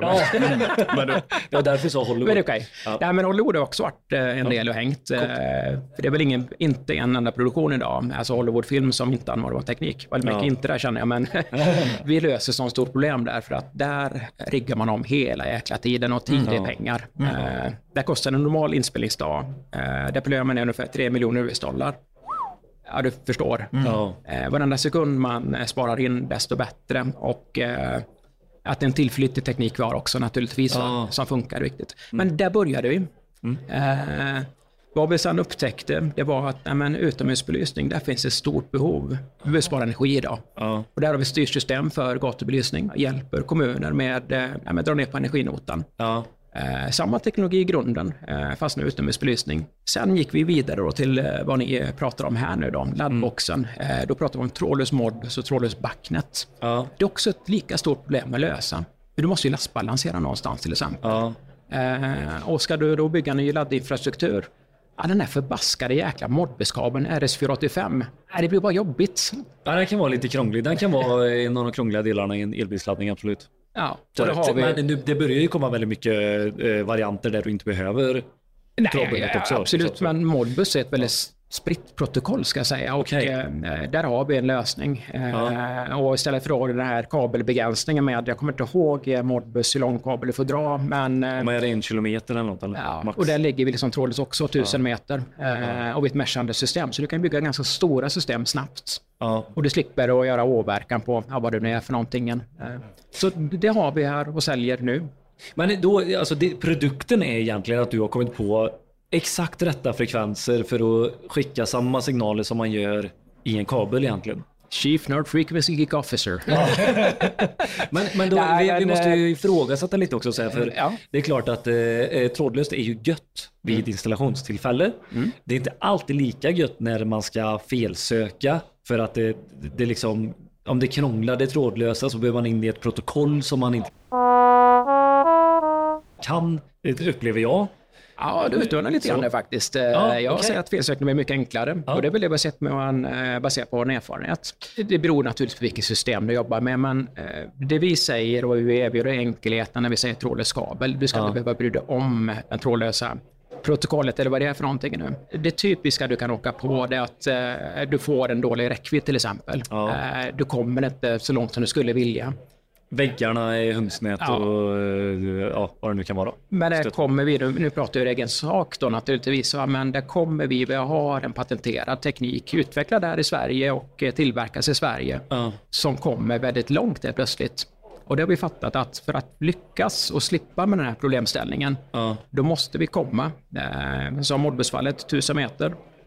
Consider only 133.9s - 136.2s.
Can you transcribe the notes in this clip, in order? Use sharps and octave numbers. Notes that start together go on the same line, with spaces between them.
B3
C#4
E4
D#4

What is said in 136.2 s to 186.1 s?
kan, det upplever jag. Ja, du utmanar lite grann faktiskt. Eh, Ja, jag okej. säger att felsökning blir mycket enklare. Ja. Och det är väl det med en, eh, baserat på vår erfarenhet. Det beror naturligtvis på vilket system du jobbar med, men eh, det vi säger och vi erbjuder är enkelheten när vi säger trådlös kabel. Du ska Ja. inte behöva bry dig om den trådlösa protokollet eller vad det är för någonting nu. Det typiska du kan åka på det är att eh, du får en dålig räckvidd till exempel. Ja. Eh, du kommer inte så långt som du skulle vilja. Väggarna är hönsnät Ja. och eh, ja, vad det nu kan vara. Men Stöt- kommer vi, nu nu pratar jag egen sak då naturligtvis, men där kommer vi, vi har en patenterad teknik utvecklad här i Sverige och eh, tillverkas i Sverige Ja. som kommer väldigt långt helt plötsligt. Och det har vi fattat att för att lyckas och slippa med den här problemställningen, Ja. då måste vi komma, eh, som Modbusfallet, 1000 meter.